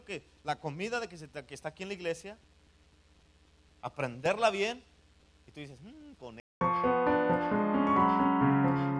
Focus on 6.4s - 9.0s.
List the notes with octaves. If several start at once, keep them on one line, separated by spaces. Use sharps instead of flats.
F3 C#6
B3
D4
F3
G#3
C#4
C#6
F#3 B5
C#4
C#3
F3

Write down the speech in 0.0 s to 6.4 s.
que, la comida de que, se, que está aquí en la iglesia, aprenderla bien, y tú dices, mm, con